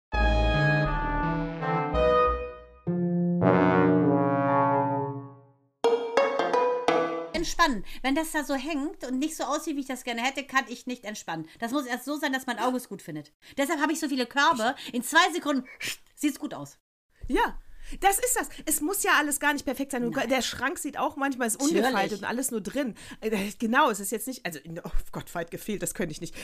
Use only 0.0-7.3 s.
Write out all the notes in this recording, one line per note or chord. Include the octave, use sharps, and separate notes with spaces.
A1 G#2 D#5 G#5
D3
D#1 D4
E3
D3 C4
B1 B4 D#5
F3
F#2 B2 D4
C#3
A5 C#6
A#4
C#5
F3
B4
E3